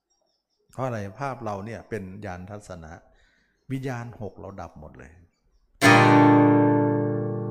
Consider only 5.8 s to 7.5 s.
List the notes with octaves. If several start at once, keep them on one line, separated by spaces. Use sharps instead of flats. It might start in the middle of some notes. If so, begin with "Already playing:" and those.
G2 A#2 D3 G3 A3 D#5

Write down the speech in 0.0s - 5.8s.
เพราะอะไรภาพเราเนี่ยเป็นญาณทัศนะวิญญาณหกเราดับหมดเลย